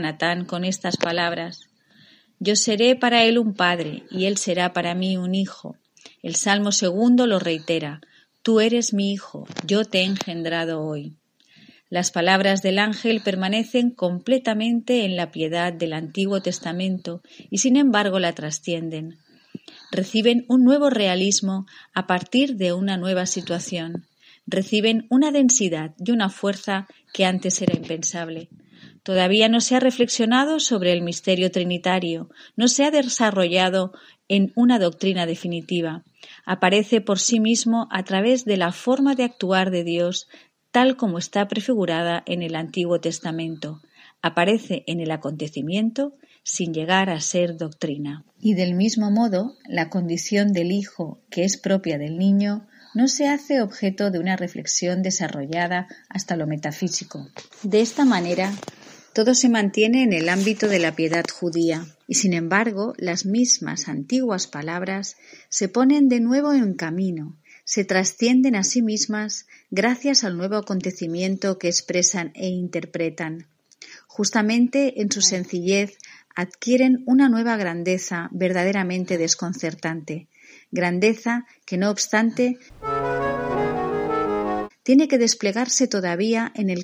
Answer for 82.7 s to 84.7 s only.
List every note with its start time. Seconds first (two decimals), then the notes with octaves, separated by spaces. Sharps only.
82.83 C#3 A4
83.02 B4
83.19 E2 C#5
83.37 B4
83.49 F#4
83.55 D#3 G#4
83.72 F#4
83.90 G#2 G#4
84.08 A4
84.26 G#3 G#4
84.44 F#4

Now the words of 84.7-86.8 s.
tiene que desplegarse todavía en el